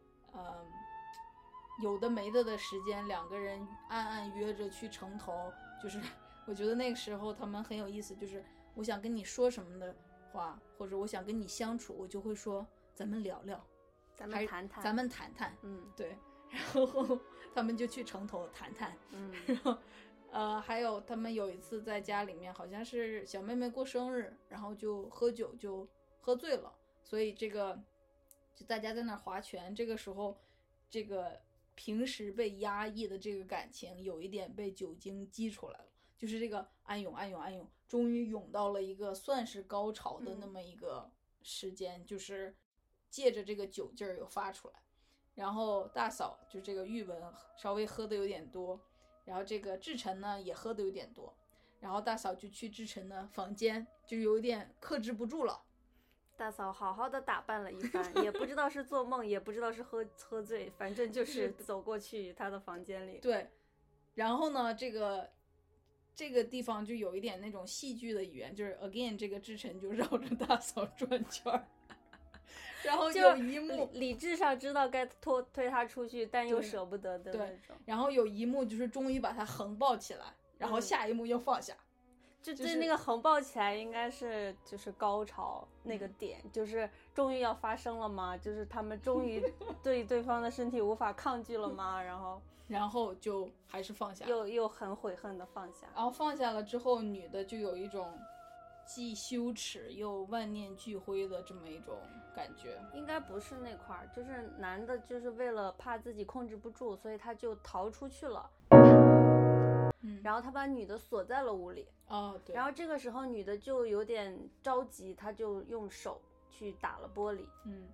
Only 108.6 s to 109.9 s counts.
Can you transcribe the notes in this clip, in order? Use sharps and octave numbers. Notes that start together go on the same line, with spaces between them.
B2 A#3 D#4 A#4 C#5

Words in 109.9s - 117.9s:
嗯。然后他把女的锁在了屋里，哦，对，然后这个时候女的就有点着急，她就用手去打了玻璃，嗯。